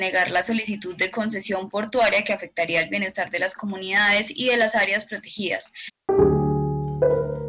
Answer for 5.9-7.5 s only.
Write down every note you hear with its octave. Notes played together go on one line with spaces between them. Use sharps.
G4
D2 D3 F#3 G#4
B4
A#4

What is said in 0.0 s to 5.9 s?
negar la solicitud de concesión portuaria que afectaría el bienestar de las comunidades y de las áreas protegidas.